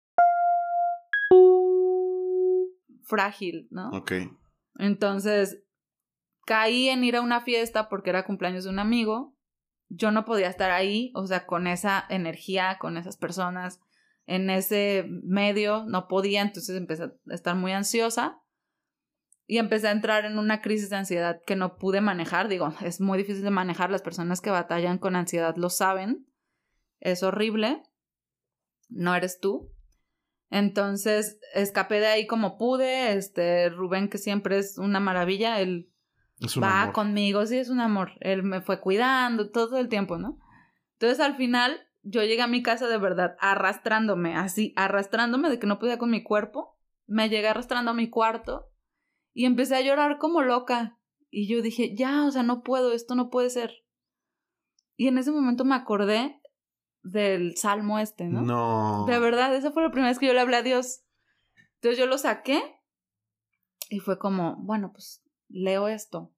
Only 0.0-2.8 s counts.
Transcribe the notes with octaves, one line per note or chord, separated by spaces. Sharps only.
F5
G#6
F#4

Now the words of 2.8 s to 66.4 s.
frágil, ¿no? Ok. Entonces, caí en ir a una fiesta porque era cumpleaños de un amigo. Yo no podía estar ahí, o sea, con esa energía, con esas personas, en ese medio, no podía, entonces empecé a estar muy ansiosa y empecé a entrar en una crisis de ansiedad que no pude manejar. Digo, es muy difícil de manejar. Las personas que batallan con ansiedad lo saben. Es horrible. No eres tú. Entonces, escapé de ahí como pude. Este, Rubén, que siempre es una maravilla, él va conmigo, sí, es un amor. Él me fue cuidando todo el tiempo, ¿no? Entonces, al final, yo llegué a mi casa de verdad arrastrándome, así, arrastrándome de que no podía con mi cuerpo. Me llegué arrastrando a mi cuarto y empecé a llorar como loca. Y yo dije, ya, o sea, no puedo, esto no puede ser. Y en ese momento me acordé del salmo este, ¿no? No. De verdad, esa fue la primera vez que yo le hablé a Dios. Entonces yo lo saqué y fue como, bueno, pues leo esto.